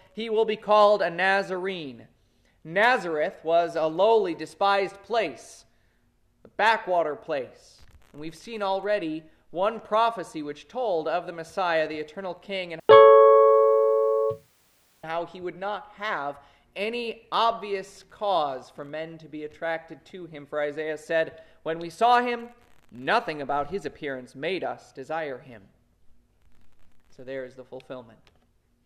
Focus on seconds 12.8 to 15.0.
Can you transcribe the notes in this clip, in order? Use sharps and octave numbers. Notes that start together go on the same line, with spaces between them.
A4 C#5 C#6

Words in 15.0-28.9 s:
how he would not have any obvious cause for men to be attracted to him. For Isaiah said, When we saw him, nothing about his appearance made us desire him. So there is the fulfillment.